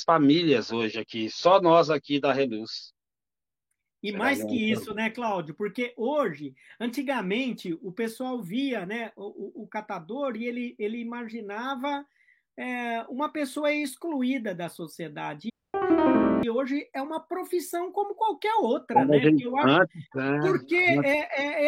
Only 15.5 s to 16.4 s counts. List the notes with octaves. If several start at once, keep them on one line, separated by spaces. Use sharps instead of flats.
G4
F#4
E4
D#4
C4
A3
G3